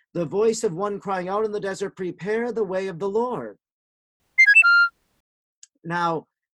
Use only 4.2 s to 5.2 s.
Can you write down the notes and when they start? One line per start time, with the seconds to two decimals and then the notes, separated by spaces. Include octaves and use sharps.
4.38 C7
4.47 G#6
4.55 E7
4.63 F6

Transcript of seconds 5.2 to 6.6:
Now,